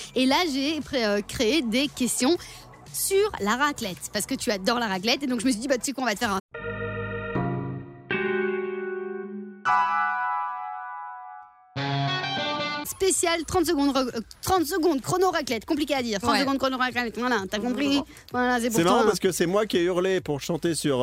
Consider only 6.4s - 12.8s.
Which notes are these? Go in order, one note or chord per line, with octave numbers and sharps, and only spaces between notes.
G1 G#2 A#4 D#5
C3 F#3 C#4 F4 G#4 F5
G#3 F#4 G4
F#5 G#5 B5 D6 E6 F#6
C#3
F#4
G5
D4
D4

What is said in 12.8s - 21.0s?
spécial 30 secondes re- euh, 30 secondes chrono raclette. Compliqué à dire. 30 Ouais. secondes chrono raclette. Voilà t'as compris. Voilà c'est pour marrant toi parce que c'est moi qui ai hurlé pour chanter sur,